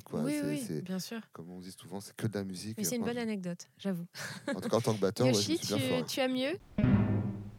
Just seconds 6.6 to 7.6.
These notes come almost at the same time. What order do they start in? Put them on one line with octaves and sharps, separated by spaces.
G#3 B2 G3 G#2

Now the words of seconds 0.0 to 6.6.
Quoi. oui, oui, bien sûr. comme on dit souvent, c'est que de la musique. Mais c'est une bonne anecdote, j'avoue. En tout cas, en tant que batteur, ouais, je Yoshi, bien tu, tu as mieux